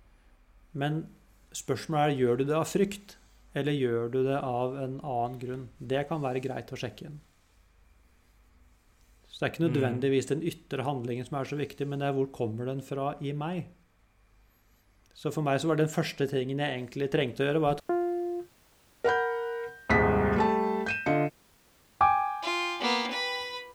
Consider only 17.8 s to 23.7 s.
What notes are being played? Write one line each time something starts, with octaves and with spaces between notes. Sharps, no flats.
F4
A#4 F#5 B5 G6
D#1 C2 G#2 G#3 B6
G3 A3 A5
G6 D#7 E7
D3 F4 D#5 C#7
G5 G#5 D6
F4
A#3 B3
B4 B5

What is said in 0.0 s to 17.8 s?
Men spørsmålet er gjør du det av frykt, eller gjør du det av en annen grunn. Det kan være greit å sjekke inn. Så det er ikke nødvendigvis den ytre handlingen som er så viktig, men det er hvor kommer den fra i meg. Så for meg så var den første tingen jeg egentlig trengte å gjøre, var å